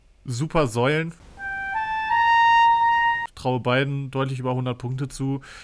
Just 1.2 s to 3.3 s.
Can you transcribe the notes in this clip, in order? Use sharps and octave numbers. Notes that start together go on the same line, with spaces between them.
G5
A5
A#5
A#5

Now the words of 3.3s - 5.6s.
Traue beiden deutlich über 100 Punkte zu.